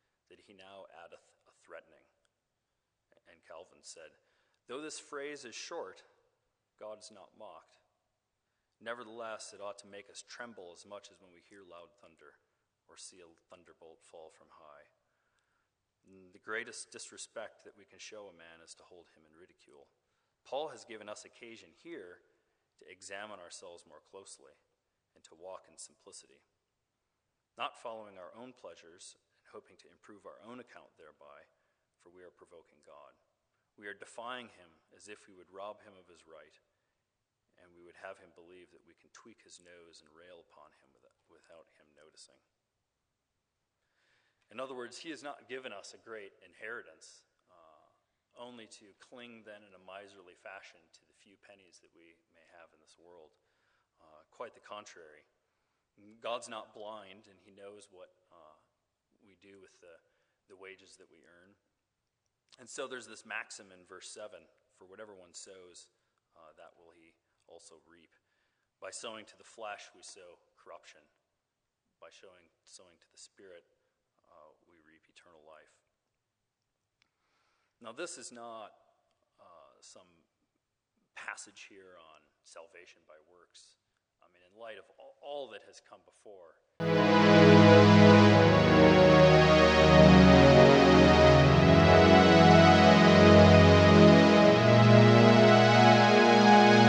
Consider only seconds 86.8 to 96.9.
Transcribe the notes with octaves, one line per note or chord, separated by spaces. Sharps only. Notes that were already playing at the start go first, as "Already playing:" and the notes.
Already playing: G#2 E3 G#3 B4
D#2 D#3 F#3 C#5
C#5
D#5
D#2 C#3 F#3
D#5
D#5
F#2 E3 G#3 E5
F#5
E5
D#5
F#2 E3 G#3
A#2 G#3 E5
E5
F#5
G#5
A#2 G#3 G#5
F#5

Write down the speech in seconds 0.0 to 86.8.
that he now addeth a threatening. And Calvin said, Though this phrase is short, God is not mocked. Nevertheless, it ought to make us tremble as much as when we hear loud thunder or see a thunderbolt fall from high. And the greatest disrespect that we can show a man is to hold him in ridicule. Paul has given us occasion here to examine ourselves more closely and to walk in simplicity, not following our own pleasures and hoping to improve our own account thereby, for we are provoking God. We are defying him as if we would rob him of his right, and we would have him believe that we can tweak his nose and rail upon him without him noticing. In other words, he has not given us a great inheritance, uh, only to cling then in a miserly fashion to the few pennies that we may have in this world. Uh, quite the contrary. God's not blind, and he knows what uh, we do with the, the wages that we earn. And so there's this maxim in verse 7 for whatever one sows, uh, that will he also reap. By sowing to the flesh, we sow corruption. by showing, sowing to the Spirit, uh, we reap eternal life. Now, this is not uh, some passage here on salvation by works. I mean, in light of all, all that has come before